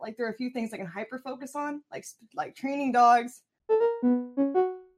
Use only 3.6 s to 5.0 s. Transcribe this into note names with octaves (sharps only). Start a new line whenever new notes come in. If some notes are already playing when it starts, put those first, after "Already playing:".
A4
A#4
B3
C#4
F#4